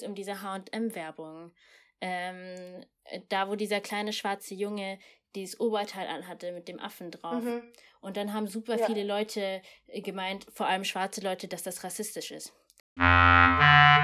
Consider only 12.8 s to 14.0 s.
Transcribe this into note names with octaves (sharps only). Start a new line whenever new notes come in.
F2
D3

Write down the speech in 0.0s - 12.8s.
um diese H&M-Werbung. Ähm, da, wo dieser kleine schwarze Junge dieses Oberteil anhatte mit dem Affen drauf. Mhm. Und dann haben super Ja. viele Leute äh, gemeint, vor allem schwarze Leute, dass das rassistisch ist.